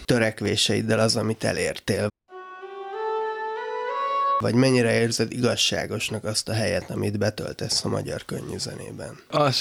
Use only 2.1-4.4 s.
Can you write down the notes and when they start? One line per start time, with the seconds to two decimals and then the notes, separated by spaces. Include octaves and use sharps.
2.30 F#4
2.62 G4
2.93 A4
3.25 A4
3.57 B4
3.89 C#5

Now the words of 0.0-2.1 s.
törekvéseiddel az, amit elértél,